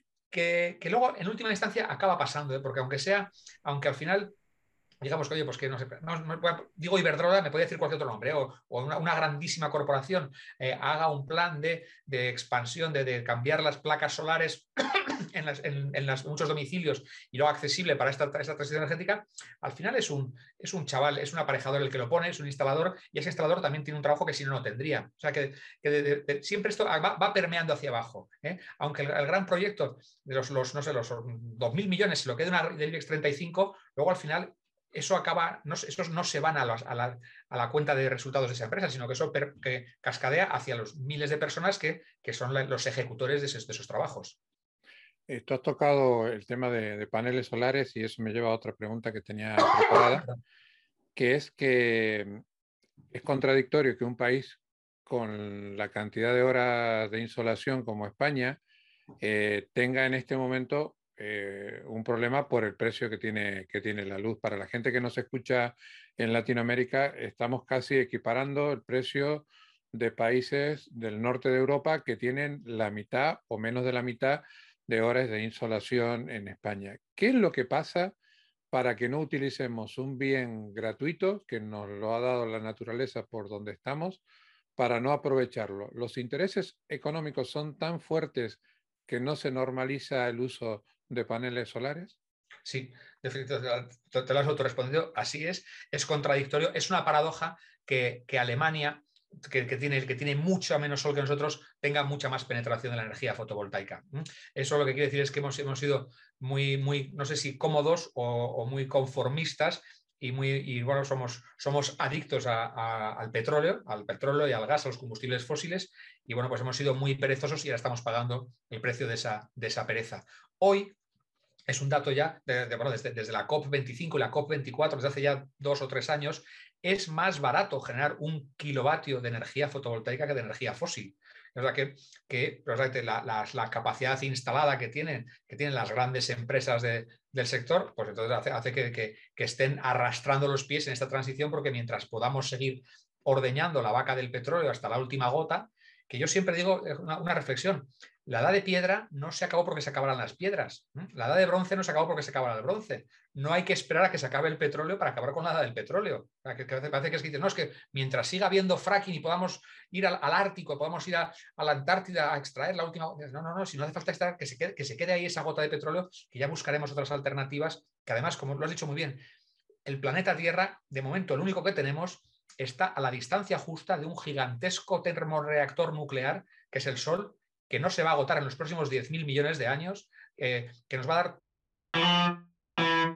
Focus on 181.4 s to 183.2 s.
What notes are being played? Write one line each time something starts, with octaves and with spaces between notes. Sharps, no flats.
E3
F3
E3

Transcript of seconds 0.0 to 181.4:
Que, luego, en última instancia, acaba pasando, ¿eh? porque aunque sea, aunque al final digamos que, oye, pues que no sé, digo Iberdrola, me puede decir cualquier otro nombre, o, una, grandísima corporación eh, haga un plan de, expansión, de, cambiar las placas solares en, muchos domicilios y lo accesible para esta, esta, transición energética, al final es un, es un chaval, es un aparejador el que lo pone, es un instalador, y ese instalador también tiene un trabajo que si no, no tendría. O sea que, siempre esto va, permeando hacia abajo. ¿eh? Aunque el, gran proyecto de los, los, no sé, los 2.000 millones, si lo quede una del IBEX 35, luego al final eso acaba, no, esos no se van a, la, cuenta de resultados de esa empresa, sino que eso que cascadea hacia los miles de personas que, son los ejecutores de esos, trabajos. Eh, tú has tocado el tema de, paneles solares y eso me lleva a otra pregunta que tenía preparada, que es que es contradictorio que un país con la cantidad de horas de insolación como España eh, tenga en este momento eh, un problema por el precio que tiene, que tiene la luz. Para la gente que nos escucha en Latinoamérica, estamos casi equiparando el precio de países del norte de Europa que tienen la mitad o menos de la mitad de horas de insolación en España. ¿Qué es lo que pasa para que no utilicemos un bien gratuito que nos lo ha dado la naturaleza por donde estamos para no aprovecharlo? Los intereses económicos son tan fuertes que no se normaliza el uso de paneles solares? Sí, definitivamente te lo has autorrespondido. Así es, es contradictorio. Es una paradoja que, Alemania, que, tiene, que tiene mucho menos sol que nosotros, tenga mucha más penetración de la energía fotovoltaica. Eso lo que quiere decir es que hemos, hemos sido muy, muy, no sé si cómodos o, muy conformistas y, muy, bueno, somos, somos adictos al petróleo, al petróleo y al gas, a los combustibles fósiles, y bueno, pues hemos sido muy perezosos y ahora estamos pagando el precio de esa, de esa pereza. Hoy es un dato ya, desde, desde, la COP25 y la COP24, desde hace ya dos o tres años, es más barato generar un kilovatio de energía fotovoltaica que de energía fósil. Es verdad que, que la, capacidad instalada que tienen, que tienen las grandes empresas del sector, pues entonces hace, que, que, estén arrastrando los pies en esta transición, porque mientras podamos seguir ordeñando la vaca del petróleo hasta la última gota, que yo siempre digo una reflexión. La edad de piedra no se acabó porque se acabaran las piedras. La edad de bronce no se acabó porque se acabara el bronce. No hay que esperar a que se acabe el petróleo para acabar con la edad del petróleo. Parece que es que no, es que mientras siga habiendo fracking y podamos ir al, Ártico, podamos ir a, la Antártida a extraer la última. No, no, no, si no hace falta extraer, que se, que se quede ahí esa gota de petróleo, que ya buscaremos otras alternativas, que además, como lo has dicho muy bien, el planeta Tierra, de momento, el único que tenemos está a la distancia justa de un gigantesco termoreactor nuclear, que es el Sol, que no se va a agotar en los próximos 10.000 millones de años, eh, que nos va a dar